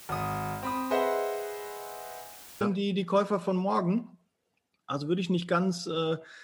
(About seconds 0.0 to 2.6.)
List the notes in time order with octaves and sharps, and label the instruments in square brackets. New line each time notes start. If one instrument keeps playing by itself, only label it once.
[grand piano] G#1 D#6
C4 B5 D#6
G#4 B4 C5 D#5 E5 F#5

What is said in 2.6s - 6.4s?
sind die, die Käufer von morgen. Also würde ich nicht ganz, äh,